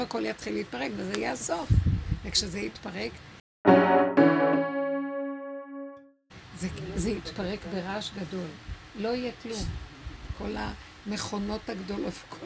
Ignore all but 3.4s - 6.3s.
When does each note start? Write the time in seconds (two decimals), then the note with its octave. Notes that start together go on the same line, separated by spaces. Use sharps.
3.65 A#1 G2 F#3 C#4
4.17 D3 E3 C#4
4.53 C#4